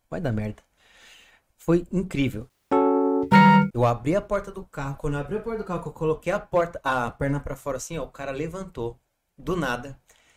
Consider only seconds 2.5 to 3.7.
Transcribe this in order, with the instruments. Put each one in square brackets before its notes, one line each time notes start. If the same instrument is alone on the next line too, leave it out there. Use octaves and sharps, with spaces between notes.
[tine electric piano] C#4 F#4 A4
[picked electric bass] D#3 F#3 G3 [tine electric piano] B4 F6 C#7 [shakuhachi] A#5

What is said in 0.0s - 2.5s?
Vai dar merda. Foi incrível.